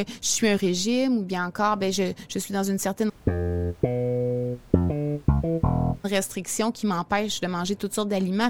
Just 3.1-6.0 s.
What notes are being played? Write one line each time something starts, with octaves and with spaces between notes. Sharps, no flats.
F2
B2
F2
D3
C#2
E3
E1